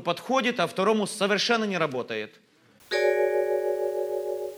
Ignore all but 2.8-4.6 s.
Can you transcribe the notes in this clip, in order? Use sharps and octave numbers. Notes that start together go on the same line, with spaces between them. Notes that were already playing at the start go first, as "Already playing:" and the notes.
F#4 G#4 A#4 C#5 D5 G#5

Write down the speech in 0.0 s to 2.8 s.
подходит, а второму совершенно не работает.